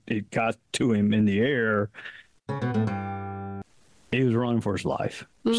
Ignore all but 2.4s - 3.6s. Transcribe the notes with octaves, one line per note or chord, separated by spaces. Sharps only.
C#3 C#4
B2 B3
A2 A3
G2 G3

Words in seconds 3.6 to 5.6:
he was running for his life. Mm.